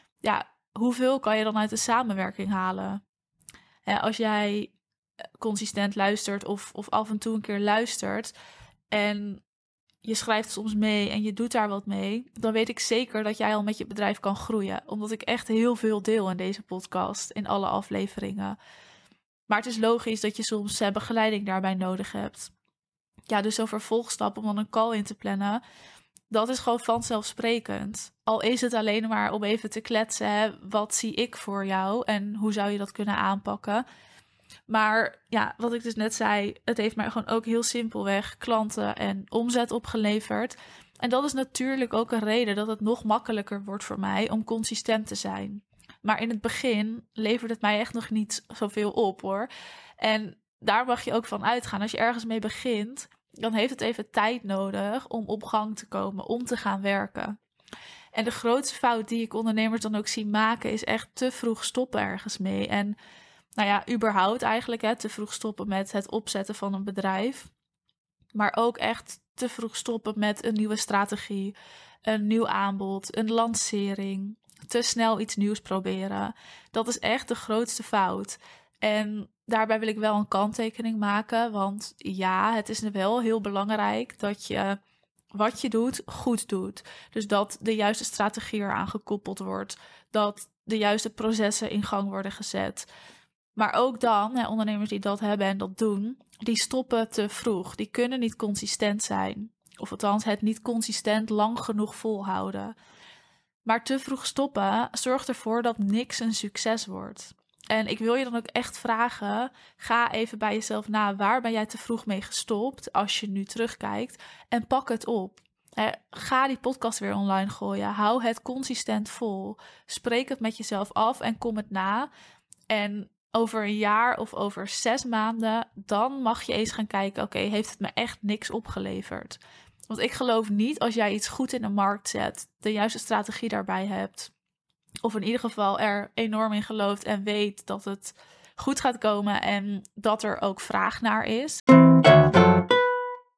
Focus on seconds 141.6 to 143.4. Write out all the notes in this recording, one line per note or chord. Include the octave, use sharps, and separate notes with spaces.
E3 C4
D2 D#3 C#5 E5 F#5
F#2 F3 F#3 F4 A4
B4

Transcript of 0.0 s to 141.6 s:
ja, hoeveel kan je dan uit de samenwerking halen? Als jij consistent luistert of, of af en toe een keer luistert en je schrijft soms mee en je doet daar wat mee, dan weet ik zeker dat jij al met je bedrijf kan groeien. Omdat ik echt heel veel deel in deze podcast, in alle afleveringen. Maar het is logisch dat je soms begeleiding daarbij nodig hebt. ja, dus zo'n vervolgstap om dan een call in te plannen. Dat is gewoon vanzelfsprekend. Al is het alleen maar om even te kletsen. Wat zie ik voor jou en hoe zou je dat kunnen aanpakken? Maar ja, wat ik dus net zei, het heeft mij gewoon ook heel simpelweg klanten en omzet opgeleverd. En dat is natuurlijk ook een reden dat het nog makkelijker wordt voor mij om consistent te zijn. Maar in het begin levert het mij echt nog niet zoveel op hoor. En daar mag je ook van uitgaan. Als je ergens mee begint, dan heeft het even tijd nodig om op gang te komen, om te gaan werken. En de grootste fout die ik ondernemers dan ook zie maken, is echt te vroeg stoppen ergens mee. En nou ja, überhaupt eigenlijk hè, te vroeg stoppen met het opzetten van een bedrijf. Maar ook echt te vroeg stoppen met een nieuwe strategie, een nieuw aanbod, een lancering. Te snel iets nieuws proberen. Dat is echt de grootste fout. En daarbij wil ik wel een kanttekening maken. Want ja, het is wel heel belangrijk dat je wat je doet goed doet. Dus dat de juiste strategie eraan gekoppeld wordt. Dat de juiste processen in gang worden gezet. Maar ook dan, hè, ondernemers die dat hebben en dat doen, die stoppen te vroeg. Die kunnen niet consistent zijn. Of althans, het niet consistent lang genoeg volhouden. Maar te vroeg stoppen zorgt ervoor dat niks een succes wordt. En ik wil je dan ook echt vragen: ga even bij jezelf na. Waar ben jij te vroeg mee gestopt als je nu terugkijkt? En pak het op. ga die podcast weer online gooien. Hou het consistent vol. Spreek het met jezelf af en kom het na. En over een jaar of over zes maanden, dan mag je eens gaan kijken: oké, heeft het me echt niks opgeleverd? Want ik geloof niet als jij iets goed in de markt zet, de juiste strategie daarbij hebt, of in ieder geval er enorm in gelooft en weet dat het goed gaat komen en dat er ook vraag naar is.